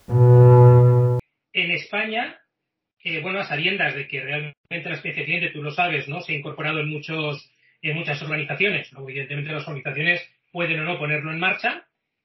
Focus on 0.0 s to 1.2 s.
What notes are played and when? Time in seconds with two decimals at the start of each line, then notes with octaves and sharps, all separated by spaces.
0.12 B2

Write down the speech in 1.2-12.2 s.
en España? Eh, bueno, a sabiendas de que realmente la experiencia de cliente, tú lo sabes, ¿no? Se ha incorporado en muchos, en muchas organizaciones. Evidentemente las organizaciones pueden o no ponerlo en marcha,